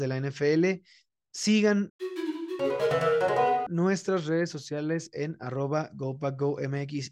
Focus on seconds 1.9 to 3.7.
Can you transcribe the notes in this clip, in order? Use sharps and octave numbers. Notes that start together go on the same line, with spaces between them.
F#4
E4
D#4
E4
F#4
C#4
G#4
B3
G#3 A#4
E3 B4
E3 A#4
F#3
G#3
B3 A#4
G#4